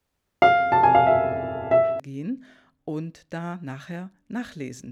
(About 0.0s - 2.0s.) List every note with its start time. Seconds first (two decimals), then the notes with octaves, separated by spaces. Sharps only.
0.42 F5
0.72 A5
0.83 G#5
0.95 F5
1.06 E5
1.71 E5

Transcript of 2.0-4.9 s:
gehen und da nachher nachlesen.